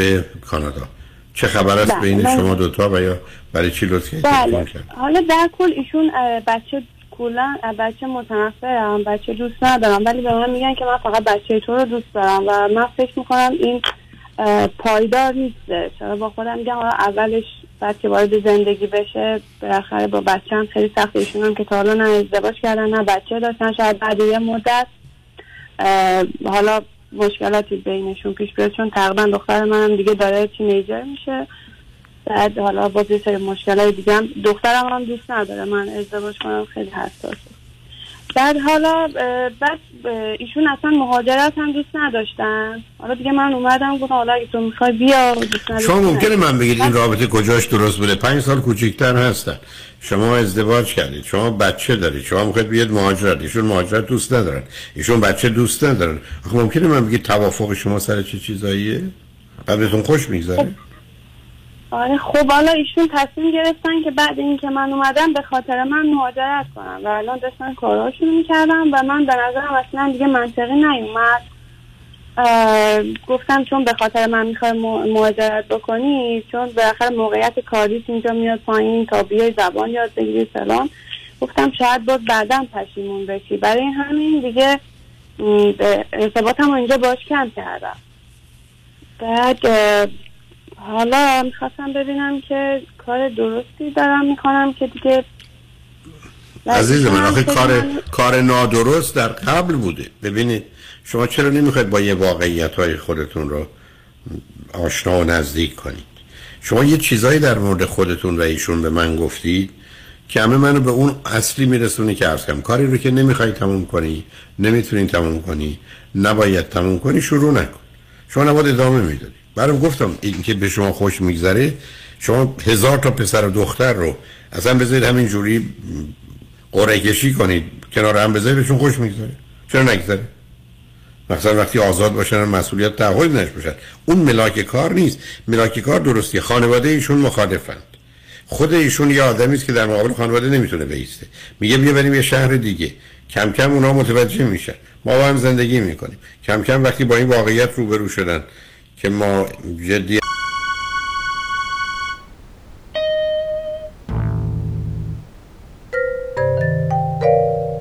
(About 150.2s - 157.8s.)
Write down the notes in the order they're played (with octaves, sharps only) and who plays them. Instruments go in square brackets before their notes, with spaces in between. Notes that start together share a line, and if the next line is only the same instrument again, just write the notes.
[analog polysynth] C#6 F#6
[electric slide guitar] D#5
[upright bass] A1 D#2
[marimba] B4 C5 F6 A#6
G2 C3 C5 D5 G#6
D#3 A6
G5
A#4 B4 C#5 D5 F5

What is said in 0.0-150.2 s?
به کانادا. چه خبر است بله، بین. شما دوتا و یا برای چی لطف کردید؟ تلفن بله حالا در کل ایشون بچه کلا بچه متنفرم بچه دوست ندارم. ولی به من میگن که من فقط بچه تو رو دوست دارم و من فکر می‌کنم این پایدار نیستش با خودم میگم اولش بعد که وارد زندگی بشه بالاخره با بچه خیلی سخت ایشون هم که تا حالا نه ازدواج کردن نه بچه داشتن شاید بعد یه مدت حالا مشکلاتی بینشون پیش بیاد چون تقریبا دختر منم دیگه داره تینیجر میشه. بعد حالا با یه سری مشکلات دیگه هم دخترم هم دوست نداره. من ازدواج کنم خیلی حساسه بعد حالا بعد ایشون اصلا مهاجرت هم دوست نداشتن. حالا دیگه من اومدم گفتم حالا اگه تو می‌خوای بیا دوست شما. ممکنه من بگید این رابطه کجاش درست بوده؟ پنج سال کوچیکتر هستن. شما ازدواج کردید. شما بچه دارید. شما می‌خواید بیاد مهاجرت. ایشون مهاجرت دوست ندارن. ایشون بچه دوست ندارن. آخه ممکنه من بگید توافق شما سر چه چیزاییه؟ و بهتون خوش میگذره. آره خب حالا ایشون تصمیم گرفتن که بعد اینکه من اومدم به خاطر من مهاجرت کنم و الان داشتن کارهاشون می‌کردم و من به نظرم اصلا دیگه منطقی نیومد. گفتم چون به خاطر من می‌خوای مهاجرت بکنی چون بالاخره موقعیت کاریت اینجا میاد پایین تا بیای زبان یاد بگیری فلان. گفتم شاید باز بعدا پشیمون بشی. برای همین دیگه به- ارتباطم اینجا باش کم کردم. بعد حالا می‌خواستم ببینم که کار درستی دارم می‌کنم که دیگه عزیز من آخه کار من- کار نادرست در قبل بوده. ببینید شما چرا نمی‌خواید با یه واقعیت های خودتون رو آشنا و نزدیک کنید؟ شما یه چیزایی در مورد خودتون و ایشون به من گفتید که همه منو به اون اصلی میرسونه که عرض کنم. کاری رو که نمی‌خوای تموم کنی نمی‌تونی تموم کنی نباید تموم کنی شروع نکن. شما نباید ادامه می‌دادی. برام گفتم این که به شما خوش میگذره شما هزار تا پسر و دختر رو اصلا بذارید همین جوری قرعه کشی کنید کنار هم بذارید بهشون خوش میگذره. چرا نگذره؟ مثلا وقتی آزاد باشن مسئولیت تعهد نش باشن. اون ملاک کار نیست. ملاک کار درستی. خانواده ایشون مخالفند. خود ایشون یه آدمی است که در مقابل خانواده نمی‌تونه بیسته. میگه بیا بریم یه شهر دیگه. کم کم اونا متوجه میشن. ما با هم زندگی می‌کنیم. کم کم وقتی با این واقعیت روبرو شدن که ما جدی